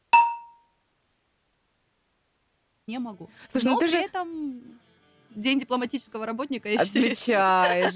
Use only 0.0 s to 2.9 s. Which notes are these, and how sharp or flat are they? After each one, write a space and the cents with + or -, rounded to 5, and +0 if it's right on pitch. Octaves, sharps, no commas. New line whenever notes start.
A#5 +10